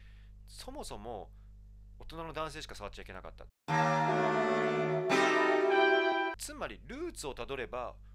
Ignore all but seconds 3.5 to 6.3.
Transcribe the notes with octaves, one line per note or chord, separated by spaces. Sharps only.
D#2 A#3
A3 D4 F#4 E5
G3 C4 D#4 G4 A4
E4 G5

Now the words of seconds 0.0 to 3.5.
そもそも大人の男性しか触っちゃいけなかった。